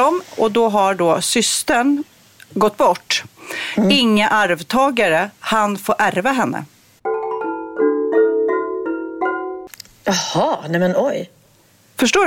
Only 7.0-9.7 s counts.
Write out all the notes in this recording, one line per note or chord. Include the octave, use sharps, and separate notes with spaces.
F#4 A4 C5 G5
A5
G5
B5
E4 B4 A5
D4 F#4 A4 C5
E4 A4 C5 E5
F#4 C5 E5
E4 B4
F#4 C5 F#5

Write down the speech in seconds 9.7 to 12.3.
Jaha, nej men oj. Förstår